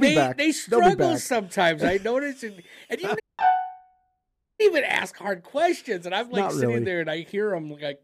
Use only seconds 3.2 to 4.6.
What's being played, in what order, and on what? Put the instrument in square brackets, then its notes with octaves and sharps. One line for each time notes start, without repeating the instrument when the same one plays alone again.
[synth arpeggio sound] F#5 G5 A5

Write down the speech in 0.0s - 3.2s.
be they, back. they struggle sometimes I notice and, and you don't